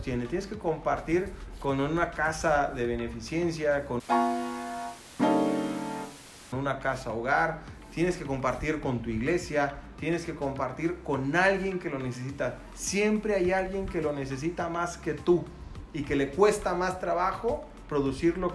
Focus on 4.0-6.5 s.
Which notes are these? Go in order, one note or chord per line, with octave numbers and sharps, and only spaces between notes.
B3 F4 G#5 A#5 C#6
D3 G3 A#3 C#4 D#4 A4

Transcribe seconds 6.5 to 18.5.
una casa hogar, tienes que compartir con tu iglesia, tienes que compartir con alguien que lo necesita. Siempre hay alguien que lo necesita más que tú y que le cuesta más trabajo producir lo